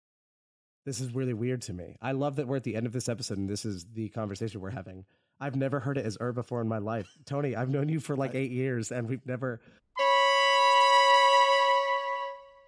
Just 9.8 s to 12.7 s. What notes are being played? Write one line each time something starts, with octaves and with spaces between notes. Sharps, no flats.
C#5 B5